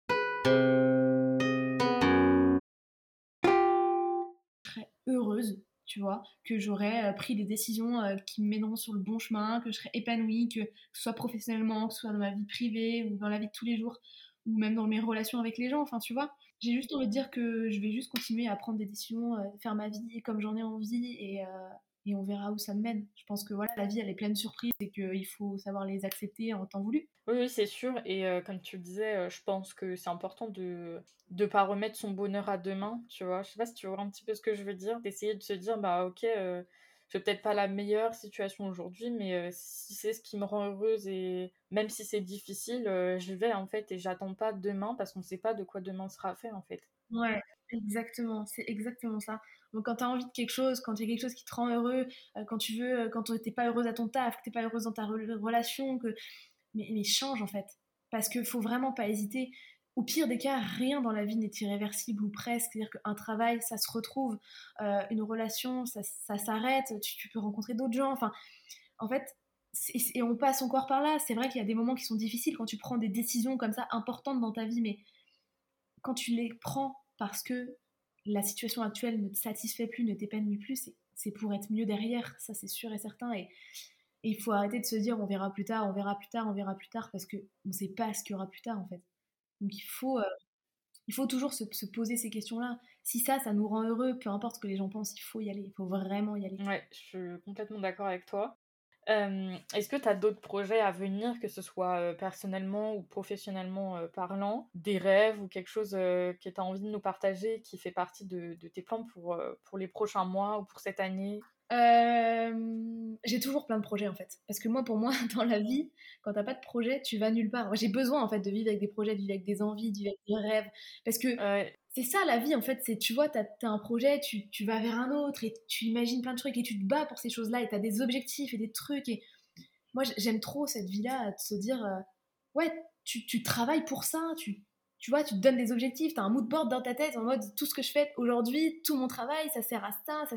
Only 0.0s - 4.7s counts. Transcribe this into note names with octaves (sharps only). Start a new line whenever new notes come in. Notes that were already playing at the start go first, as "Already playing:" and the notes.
B4
C3
D#5
B3
F#2
F4 G4